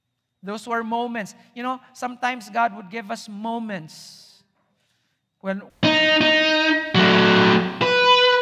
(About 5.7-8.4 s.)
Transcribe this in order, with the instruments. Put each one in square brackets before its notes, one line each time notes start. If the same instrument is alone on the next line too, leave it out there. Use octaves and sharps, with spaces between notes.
[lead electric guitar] D#4
D#4
F#3 A3
B4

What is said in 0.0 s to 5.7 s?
Those were moments. You know, sometimes God would give us moments when